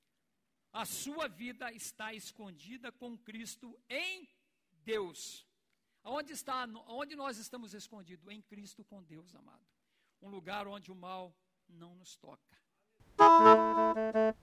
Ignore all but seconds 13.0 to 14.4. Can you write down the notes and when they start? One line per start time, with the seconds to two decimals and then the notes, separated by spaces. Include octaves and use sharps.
13.19 E4 G#4
13.39 A3
13.45 A4
13.57 E4
13.76 A3
13.95 A3
14.14 A3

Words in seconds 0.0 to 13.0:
a sua vida está escondida com Cristo em Deus. Onde está, onde nós estamos escondidos? Em Cristo com Deus, amado. Um lugar onde o mal não nos toca.